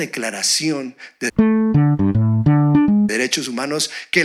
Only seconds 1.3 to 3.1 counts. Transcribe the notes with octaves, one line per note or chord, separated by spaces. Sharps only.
A3
D3
G2
A2
D3
D4
G#3